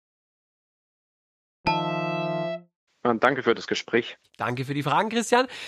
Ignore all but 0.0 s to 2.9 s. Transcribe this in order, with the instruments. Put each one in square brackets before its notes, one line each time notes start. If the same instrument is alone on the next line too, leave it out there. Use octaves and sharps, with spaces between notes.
[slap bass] D#3 [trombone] F3 [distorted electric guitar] E5 [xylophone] A5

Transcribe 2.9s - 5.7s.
Danke für das Gespräch. Danke für die Fragen, Christian.